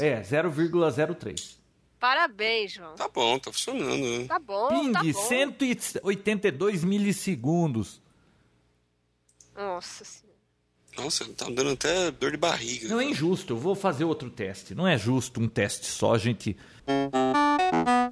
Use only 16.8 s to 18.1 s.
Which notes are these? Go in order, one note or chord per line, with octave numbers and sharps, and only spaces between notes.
C#3
C3
D4
F#4
E2
B3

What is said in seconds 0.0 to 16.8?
É, 0,03. Parabéns, João. Tá bom, tá funcionando. Né? Tá bom, Ping, tá bom. 182 milissegundos. Nossa senhora. Nossa, tá dando até dor de barriga. Não é injusto, eu vou fazer outro teste. Não é justo um teste só, a gente